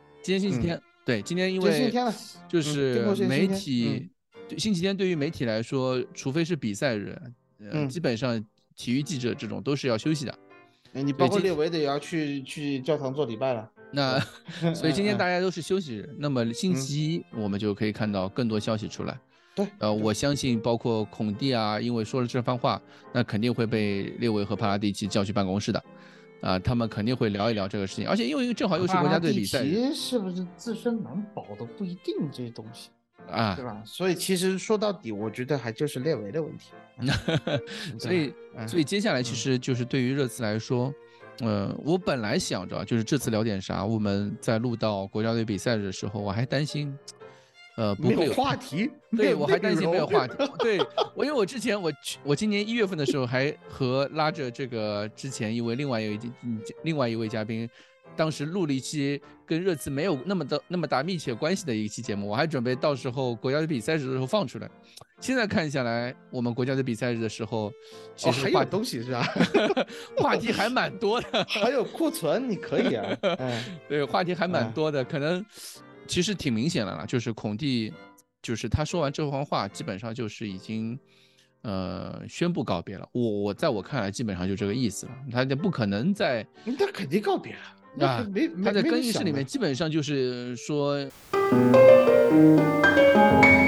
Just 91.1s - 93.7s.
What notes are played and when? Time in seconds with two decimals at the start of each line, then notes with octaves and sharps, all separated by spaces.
91.33 G4
91.52 B2
91.74 C5
91.88 D5
92.07 A#4
92.30 D#3
92.58 D4
92.84 G6
92.97 C#5
93.15 G#3
93.30 F1
93.43 C#7